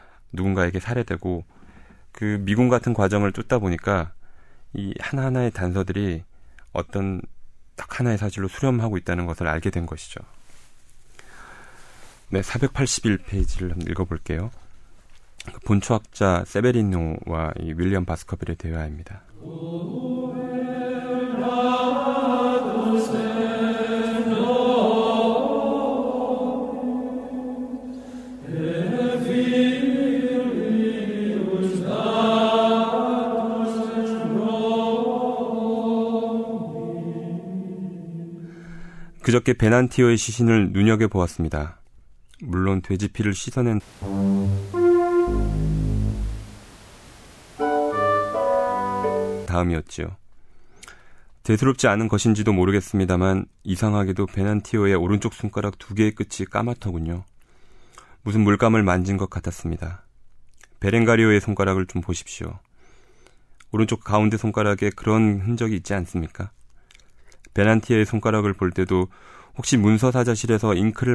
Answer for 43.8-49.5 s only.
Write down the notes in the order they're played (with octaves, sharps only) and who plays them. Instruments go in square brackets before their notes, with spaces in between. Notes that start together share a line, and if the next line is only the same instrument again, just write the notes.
[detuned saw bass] G2
F4
G#1
[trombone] D4 [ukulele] A4 G5 B5 [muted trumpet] F#5
[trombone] G#2 [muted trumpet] D5
[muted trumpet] B3 [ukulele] A#4 E5 B5 [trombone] C#5
[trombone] G2
[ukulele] A4 D5